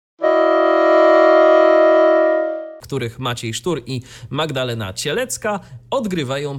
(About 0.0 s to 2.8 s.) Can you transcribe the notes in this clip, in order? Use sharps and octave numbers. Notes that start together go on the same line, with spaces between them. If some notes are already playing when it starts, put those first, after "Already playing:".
E4 F#4 D5 D#5 F5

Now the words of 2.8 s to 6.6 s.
których Maciej Sztur i Magdalena Cielecka odgrywają